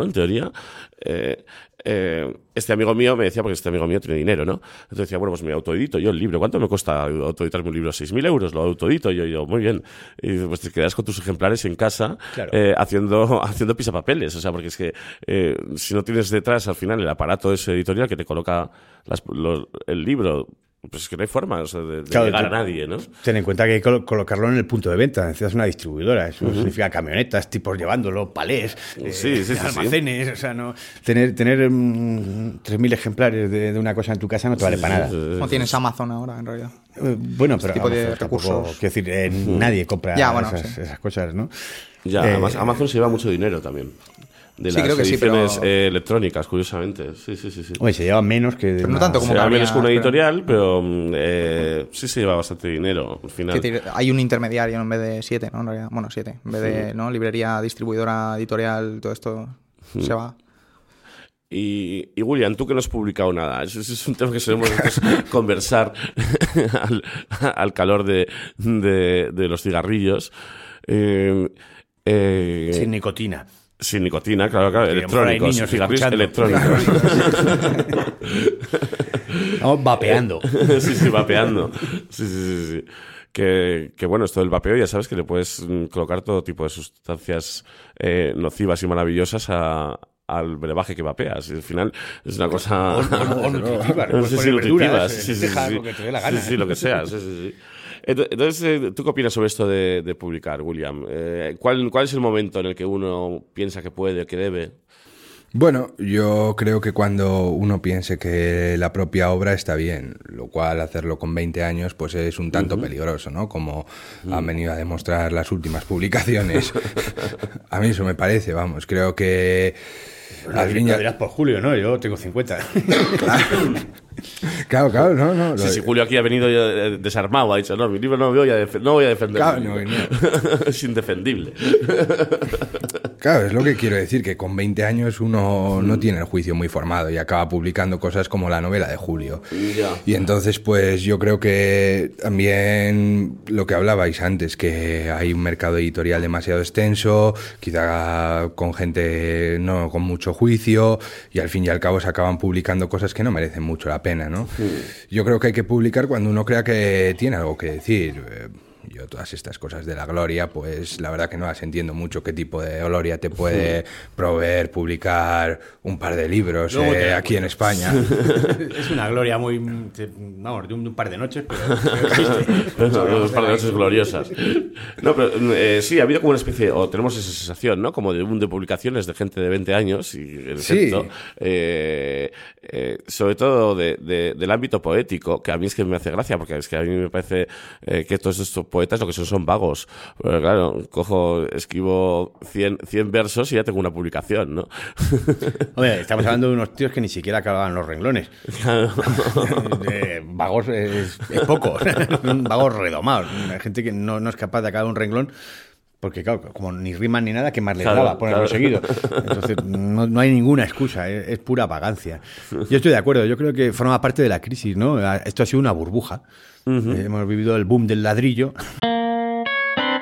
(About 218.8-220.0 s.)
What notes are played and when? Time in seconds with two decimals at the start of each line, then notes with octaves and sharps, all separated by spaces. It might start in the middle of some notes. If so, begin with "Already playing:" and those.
218.83 A#3
219.46 C#5
219.77 C4 D4 B4 C5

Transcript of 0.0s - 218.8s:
En teoría. Eh, eh, este amigo mío me decía, porque este amigo mío tiene dinero, ¿no? Entonces decía, bueno, pues me autoedito yo el libro. ¿Cuánto me cuesta autoeditarme un libro? ¿6.000 euros? Lo autoedito yo. Y yo, muy bien. Y pues te quedas con tus ejemplares en casa Claro. eh, haciendo, haciendo pisapapeles. O sea, porque es que eh, si no tienes detrás al final el aparato ese editorial que te coloca las- los- el libro, pues es que no hay forma o sea, de, de Claro, llegar tú- a nadie, ¿no? Ten en cuenta que hay que colo- colocarlo en el punto de venta. Necesitas una distribuidora. Eso significa camionetas, tipos llevándolo, palés, eh, Sí, sí, sí, sí. almacenes. O sea, no, tener, tener mm, 3.000 ejemplares de, de una cosa en tu casa no te vale para nada. No tienes Amazon ahora, en realidad. Eh, Bueno, pero tipo de vamos, tampoco- recursos. Quiero decir, eh, nadie compra Ya, bueno, esas, sí. esas cosas, ¿no? Ya, Eh, además Amazon se lleva mucho dinero también. De Sí, las creo que sí, ediciones pero- eh, electrónicas, curiosamente. Sí, sí, sí. sí. Hombre, se lleva menos que. Pero no una- tanto como Se lleva menos que una pero- editorial, pero mm, eh, sí se lleva bastante dinero al final. Hay un intermediario en vez de siete, ¿no? En realidad, bueno, siete. En vez de, ¿no? Librería, distribuidora, editorial, todo esto se va. Y, y William, tú que no has publicado nada, ese es un tema que solemos conversar al, al calor de, de, de los cigarrillos. Eh, eh, Sin nicotina. Sin nicotina, claro, claro, electrónicos, niños cigarrillos electrónicos. Vamos vapeando. sí, sí, vapeando. Sí, sí, sí, sí. Que, que bueno, esto del vapeo ya sabes que le puedes mm, colocar todo tipo de sustancias eh, nocivas y maravillosas a, al brebaje que vapeas. Y al final es una cosa... O- o- o nutritivas, No sé si eh, sí, sí, deja sí. lo que te dé la gana. Sí, sí, lo que sea. sí, sí, sí. Ento- Entonces, eh, ¿tú qué opinas sobre esto de, de publicar, William? Eh, ¿cuál, ¿Cuál es el momento en el que uno piensa que puede, que debe? Bueno, yo creo que cuando uno piense que la propia obra está bien, lo cual hacerlo con 20 años pues es un tanto peligroso, ¿no? Como han venido a demostrar las últimas publicaciones. a mí eso me parece, vamos, creo que... al fin y Lo al- dirás por Julio, ¿no? Yo tengo 50. Claro, claro, no, no. Sí, sí, Julio aquí ha venido eh, desarmado, ha dicho, no, mi libro no voy a, no voy a defender. Claro, no, no. es indefendible. Claro, es lo que quiero decir, que con 20 años uno no tiene el juicio muy formado y acaba publicando cosas como la novela de Julio. Ya. Y entonces, pues yo creo que también lo que hablabais antes, que hay un mercado editorial demasiado extenso, quizá con gente no con mucho juicio, y al fin y al cabo se acaban publicando cosas que no merecen mucho la pena, ¿no? Yo creo que hay que publicar cuando uno crea que tiene algo que decir. Yo todas estas cosas de la gloria, pues la verdad que no las entiendo mucho qué tipo de gloria te puede proveer publicar un par de libros eh, te- aquí en España. es una gloria muy. Vamos, de un, un par de noches, pero. pero existe. Unos par de noches gloriosas. No, pero eh, sí, ha habido como una especie, o tenemos esa sensación, ¿no? Como de boom de publicaciones de gente de 20 años, y en Sí. efecto, eh, eh, sobre todo de- de- del ámbito poético, que a mí es que me hace gracia, porque es que a mí me parece eh, que todos estos poetas lo que son son vagos. Pero claro, cojo, escribo 100, 100 versos y ya tengo una publicación, ¿no? Hombre, estamos hablando de unos tíos que ni siquiera acababan los renglones. Eh, vagos es, es poco. vagos redomados. Hay gente que no, no es capaz de acabar un renglón. Porque, claro, como ni riman ni nada, ¿qué más Claro, daba ponerlo claro. seguido? Entonces, no, no hay ninguna excusa, es, es pura vagancia. Yo estoy de acuerdo, yo creo que forma parte de la crisis, ¿no? Esto ha sido una burbuja. Eh, hemos vivido el boom del ladrillo,